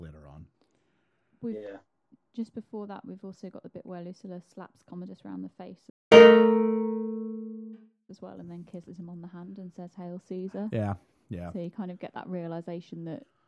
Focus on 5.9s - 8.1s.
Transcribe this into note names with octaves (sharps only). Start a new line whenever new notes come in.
A3 A#4 D#5